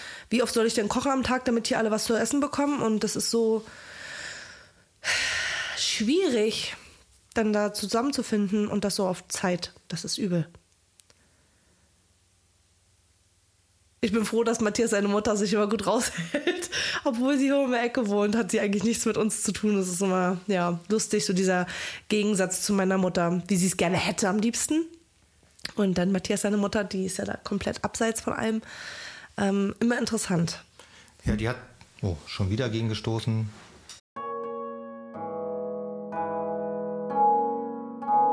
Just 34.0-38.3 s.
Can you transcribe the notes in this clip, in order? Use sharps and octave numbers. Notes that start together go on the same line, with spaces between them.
A#2 C#5
C#5
G#2 E3
G#2 E3 B4
A#2 C#4
C#4
D#3 B3